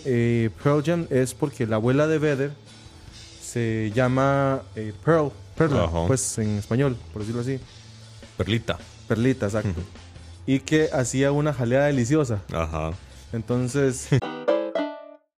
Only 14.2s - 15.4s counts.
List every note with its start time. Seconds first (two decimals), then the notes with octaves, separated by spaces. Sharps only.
14.22 D#3 B3 G4
14.48 G#3 E4 A4 C5 D5
14.75 D4 D#5 E5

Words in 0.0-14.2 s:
eh, Pearl Jam es porque la abuela de Vedder se llama eh, Pearl, Perla, pues en español, por decirlo así. Perlita. Perlita, exacto. Y que hacía una jalea deliciosa. Ajá. Entonces,